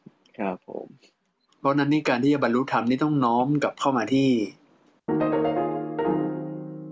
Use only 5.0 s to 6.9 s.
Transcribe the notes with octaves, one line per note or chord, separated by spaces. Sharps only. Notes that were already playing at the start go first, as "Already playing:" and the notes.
D#3 A#3 D#4 F#4 A#4
C5 D#5
A#4 C#5
C#5 F5
F4 G#4
A#4
D#3 F#3 C4 D#4 F4 G#4